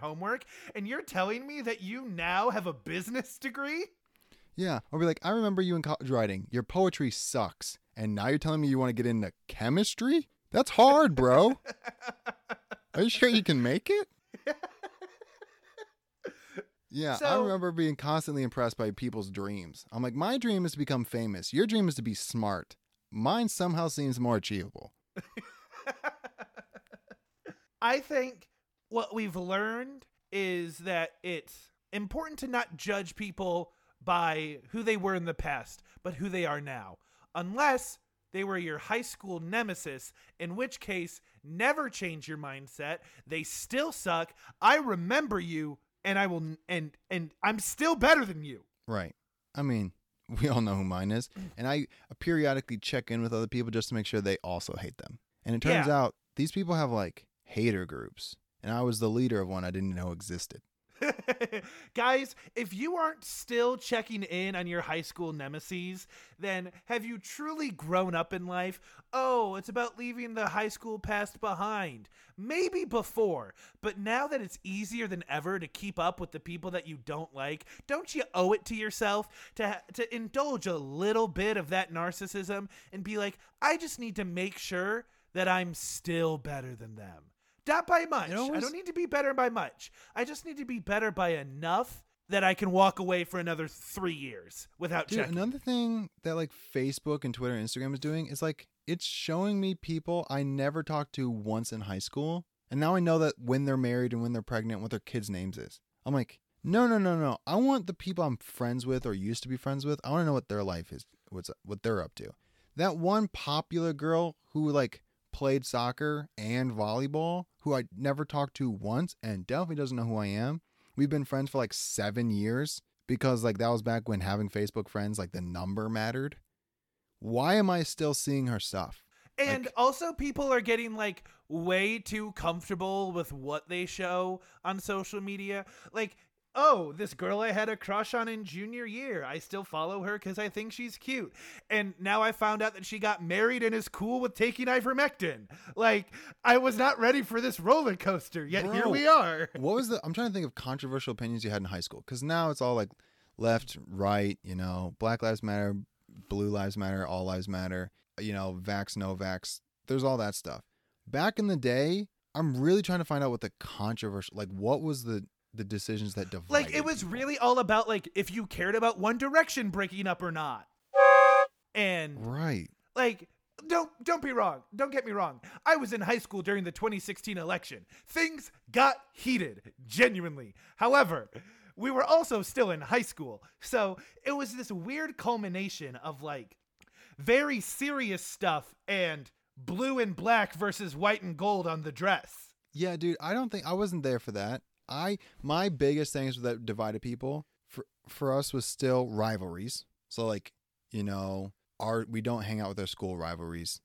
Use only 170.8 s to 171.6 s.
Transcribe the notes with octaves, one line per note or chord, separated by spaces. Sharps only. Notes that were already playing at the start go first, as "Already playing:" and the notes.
C5 C#5 G5 D#6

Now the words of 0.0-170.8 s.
homework, and you're telling me that you now have a business degree? Yeah, I'll be like, I remember you in college writing. Your poetry sucks, and now you're telling me you want to get into chemistry? That's hard, bro. Are you sure you can make it? Yeah, I remember being constantly impressed by people's dreams. I'm like, my dream is to become famous. Your dream is to be smart. Mine somehow seems more achievable. I think what we've learned is that it's important to not judge people by who they were in the past, but who they are now. Unless they were your high school nemesis, in which case, never change your mindset. They still suck. I remember you and I will and and I'm still better than you. Right. I mean, we all know who mine is. Mm. And I periodically check in with other people just to make sure they also hate them. And it turns Yeah. out these people have like hater groups. And I was the leader of one I didn't know existed. Guys, if you aren't still checking in on your high school nemesis, then have you truly grown up in life? Oh, it's about leaving the high school past behind. Maybe before, but now that it's easier than ever to keep up with the people that you don't like, don't you owe it to yourself to to indulge a little bit of that narcissism and be like, I just need to make sure that I'm still better than them. Not by much. I don't need to be better by much. I just need to be better by enough that I can walk away for another three years without Dude, checking. another thing that like Facebook and Twitter and Instagram is doing is like it's showing me people I never talked to once in high school. And now I know that when they're married and when they're pregnant, what their kids' names is. I'm like, no, no, no, no. I want the people I'm friends with or used to be friends with. I want to know what their life is, what's what they're up to. That one popular girl who like played soccer and volleyball, who I never talked to once and definitely doesn't know who I am. We've been friends for like seven years because like that was back when having Facebook friends, like the number mattered. Why am I still seeing her stuff? and also, people are getting like way too comfortable with what they show on social media. Like, oh, this girl I had a crush on in junior year. I still follow her because I think she's cute. And now I found out that she got married and is cool with taking ivermectin. Like, I was not ready for this roller coaster, yet here we are. What was the? I'm trying to think of controversial opinions you had in high school because now it's all like left, right. You know, Black Lives Matter, Blue Lives Matter, All Lives Matter. You know, vax, no vax. There's all that stuff. Back in the day, I'm really trying to find out what the controversial, like, what was the the decisions that divided. Like, it was really all about like if you cared about One Direction breaking up or not.